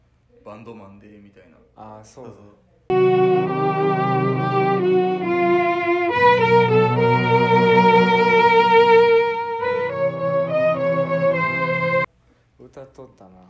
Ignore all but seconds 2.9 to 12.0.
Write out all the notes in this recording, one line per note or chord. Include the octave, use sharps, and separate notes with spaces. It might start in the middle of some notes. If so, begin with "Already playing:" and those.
Already playing: C3 D#3 F#3 F#4
G4
G4
F#4
F4
B2 F#3 B4
A#4
A4
A#4
C3 E3 B4
C#5
C#5
D#5
C#5
C#5
C5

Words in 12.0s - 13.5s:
う。歌っとったな。